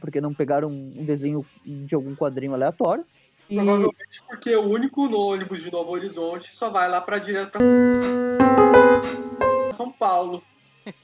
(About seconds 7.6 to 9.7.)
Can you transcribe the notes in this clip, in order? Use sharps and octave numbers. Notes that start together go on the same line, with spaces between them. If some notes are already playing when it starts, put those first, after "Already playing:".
Already playing: B3
C4
G#4
B4
C5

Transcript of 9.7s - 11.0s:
São Paulo.